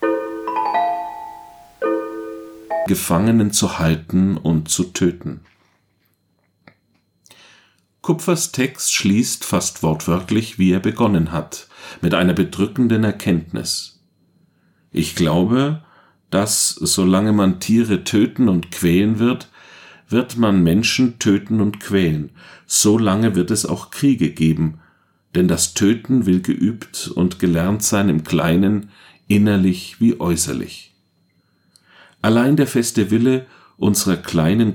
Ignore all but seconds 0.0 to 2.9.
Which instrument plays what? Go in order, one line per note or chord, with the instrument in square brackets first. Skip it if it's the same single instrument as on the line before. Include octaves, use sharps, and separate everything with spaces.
[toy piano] E4 A4 C5
B5
A5
G#5
F5 A5
E4 A4 C5
E5 G#5